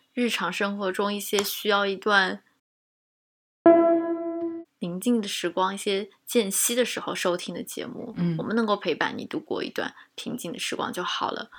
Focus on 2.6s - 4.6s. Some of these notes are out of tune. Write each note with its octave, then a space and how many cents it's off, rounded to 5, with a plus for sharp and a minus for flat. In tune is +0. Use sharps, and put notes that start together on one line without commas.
E4 +30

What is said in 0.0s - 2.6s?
日常生活中一些需要一段